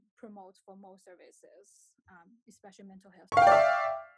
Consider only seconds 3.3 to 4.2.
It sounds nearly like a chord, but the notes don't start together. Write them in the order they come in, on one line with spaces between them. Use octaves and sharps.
C#6 F5 G5 D5 E5